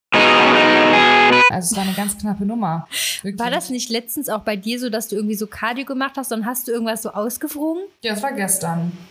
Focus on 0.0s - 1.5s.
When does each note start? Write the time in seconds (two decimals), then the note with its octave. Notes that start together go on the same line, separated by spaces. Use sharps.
0.14 B2 G#3 D#4
0.39 B3
0.46 C#4
0.54 D#4
0.93 G#4
1.32 B4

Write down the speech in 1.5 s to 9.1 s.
Also es war eine ganz knappe Nummer. Wirklich. War das nicht letztens auch bei dir so, dass du irgendwie so Cardio gemacht hast und hast du irgendwas so ausgeflogen? Ja, das war gestern.